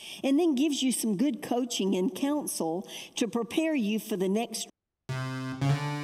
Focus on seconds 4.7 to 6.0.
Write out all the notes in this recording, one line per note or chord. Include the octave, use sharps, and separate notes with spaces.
C3
C#3
D3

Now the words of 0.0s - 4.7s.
and then gives you some good coaching and counsel to prepare you for the next